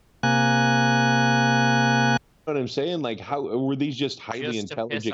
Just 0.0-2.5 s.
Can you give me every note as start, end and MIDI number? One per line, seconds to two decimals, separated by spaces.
0.23 2.17 48
0.23 2.17 58
0.23 2.17 80
0.23 2.17 90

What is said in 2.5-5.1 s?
what I'm saying? Like, how were these just highly Just to piss intelligent